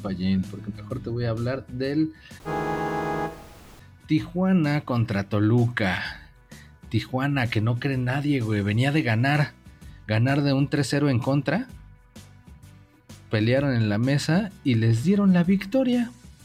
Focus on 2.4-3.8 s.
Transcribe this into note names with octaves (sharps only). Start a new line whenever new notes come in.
D2 D#3 E3 G#4